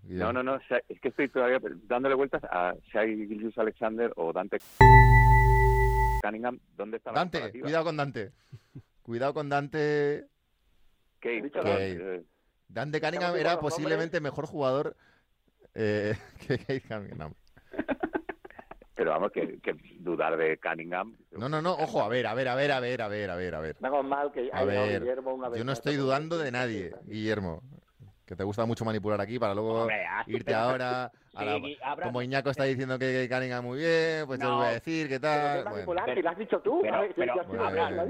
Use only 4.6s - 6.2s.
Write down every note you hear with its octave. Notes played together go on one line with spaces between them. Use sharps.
G#1 B2 G4 A5 B6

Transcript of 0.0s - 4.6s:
Guillermo. no, no, no, es que estoy todavía dándole vueltas a Shai Gilgeous Alexander o Dante